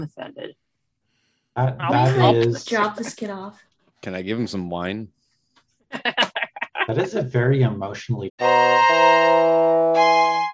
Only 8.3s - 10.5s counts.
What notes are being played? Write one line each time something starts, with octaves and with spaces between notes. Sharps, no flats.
B2 C5 A#5
E3
G#5 C6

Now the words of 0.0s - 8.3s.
offended. That, I'll that help is Drop this kid off. Can I give him some wine? that is a very emotionally